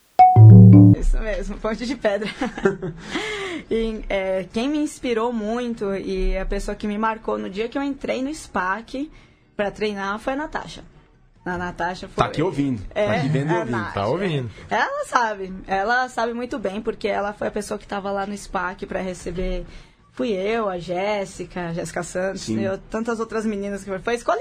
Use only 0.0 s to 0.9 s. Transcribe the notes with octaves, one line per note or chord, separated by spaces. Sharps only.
F#5
A2
F#3
D4